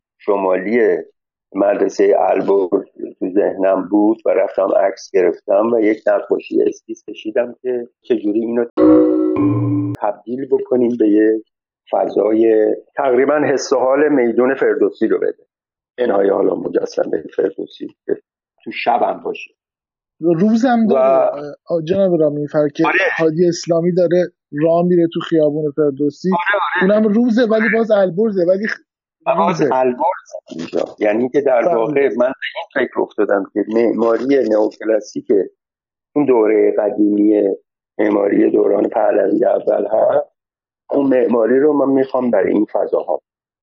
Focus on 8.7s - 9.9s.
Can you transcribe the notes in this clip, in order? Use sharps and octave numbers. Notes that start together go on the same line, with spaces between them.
D#4 F#4 B4 C#5
A#2 D4